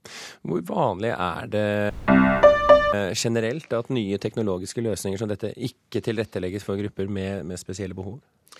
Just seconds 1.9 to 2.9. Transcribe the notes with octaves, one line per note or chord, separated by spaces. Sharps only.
C2
D5
D5